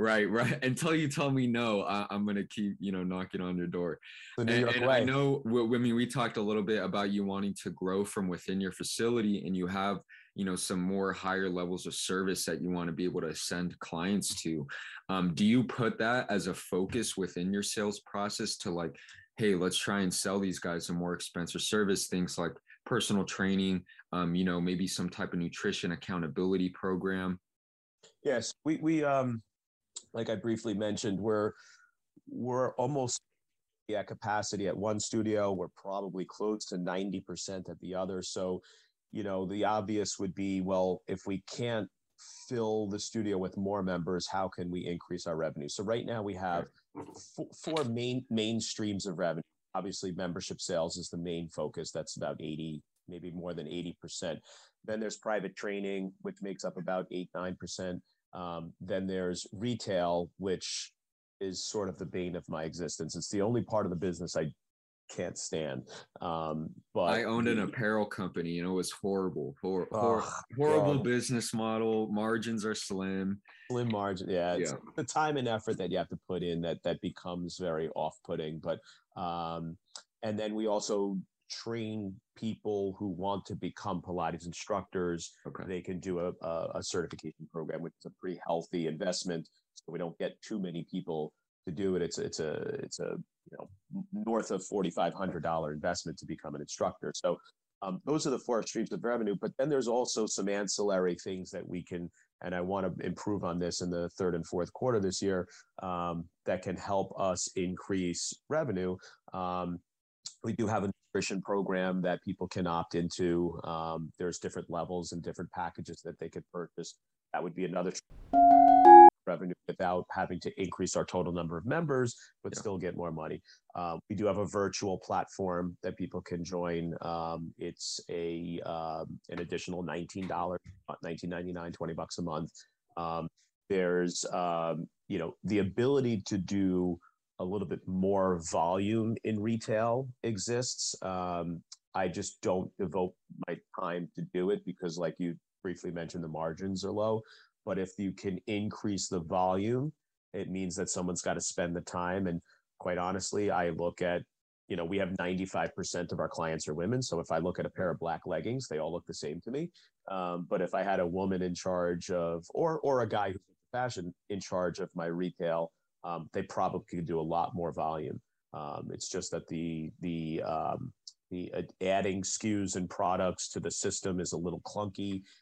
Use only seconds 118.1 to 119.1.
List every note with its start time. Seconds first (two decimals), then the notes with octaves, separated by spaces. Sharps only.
118.33 C#4 F5
118.51 C#4 F#5
118.68 C#4 F#5
118.85 F4 G#5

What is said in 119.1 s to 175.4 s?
revenue without having to increase our total number of members, but yeah. still get more money. Uh, we do have a virtual platform that people can join. Um, it's a um, an additional $19, $19.99, 20 bucks a month. Um, there's um, you know the ability to do a little bit more volume in retail exists. Um, I just don't devote my time to do it because, like you briefly mentioned, the margins are low. But if you can increase the volume, it means that someone's got to spend the time. And quite honestly, I look at, you know, we have 95% of our clients are women. So if I look at a pair of black leggings, they all look the same to me. Um, but if I had a woman in charge of, or, or a guy who's fashion in charge of my retail, um, they probably could do a lot more volume. Um, it's just that the, the, um, the uh, adding SKUs and products to the system is a little clunky.